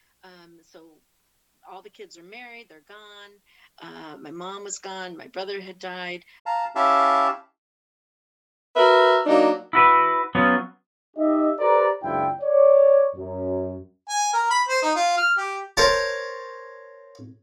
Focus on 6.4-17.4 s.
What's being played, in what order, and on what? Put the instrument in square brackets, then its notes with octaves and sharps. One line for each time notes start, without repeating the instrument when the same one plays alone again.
[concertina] F5 A5 A#5
C#4 E4 G4 E5 F5 A5
[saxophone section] F#4 A#4 B4 E5
F#3 A#3 D4 D#4
[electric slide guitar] E4 F#4 B4
F#3 B3 C#4 F4
[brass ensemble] D#4 G4 D#5 E5
G4 A4 B4 C5 D5 A#5
F#1 C#2 D4 E4 F4 G5
C#5 D5
F#2
[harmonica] G#5
A#4
B5
C5
D#4
F4
F6
G4
[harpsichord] A#4 C5 C#5 A5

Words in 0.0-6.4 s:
um so all the kids are married they're gone uh, my mom was gone my brother had died